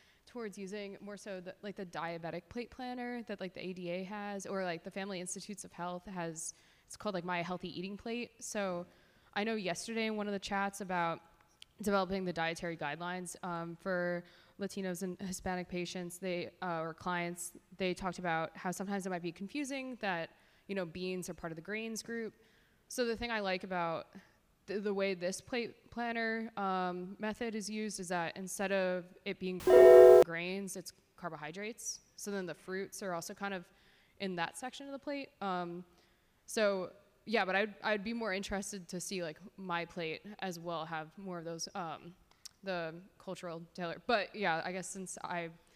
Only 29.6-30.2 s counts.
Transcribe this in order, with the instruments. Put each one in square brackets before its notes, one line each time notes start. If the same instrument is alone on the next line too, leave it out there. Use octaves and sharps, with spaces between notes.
[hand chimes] F#4
E5
B4
G#4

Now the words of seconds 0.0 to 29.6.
towards using more so the, like the diabetic plate planner that like the ADA has, or like the Family Institutes of Health has. It's called like My Healthy Eating Plate. So I know yesterday in one of the chats about developing the dietary guidelines um, for Latinos and Hispanic patients, they uh, or clients, they talked about how sometimes it might be confusing that you know beans are part of the grains group. So the thing I like about the, way this plate planner um, method is used is that instead of it being